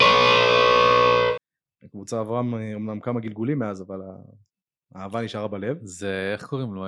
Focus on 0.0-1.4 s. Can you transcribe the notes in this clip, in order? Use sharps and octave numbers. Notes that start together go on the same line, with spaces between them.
B4 C#5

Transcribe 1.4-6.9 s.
הקבוצה עברה אמנם כמה גלגולים מאז, אבל האהבה נשארה בלב. זה, איך קוראים לו?